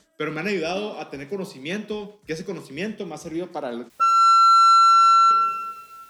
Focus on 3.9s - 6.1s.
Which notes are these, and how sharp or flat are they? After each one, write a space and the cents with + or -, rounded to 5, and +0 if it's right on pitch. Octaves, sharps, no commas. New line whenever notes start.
E6 +40